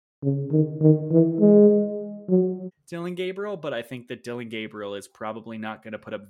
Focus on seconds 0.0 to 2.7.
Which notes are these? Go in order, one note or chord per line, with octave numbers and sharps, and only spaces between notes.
C#3
D#3
D#3
E3
G#3
F#3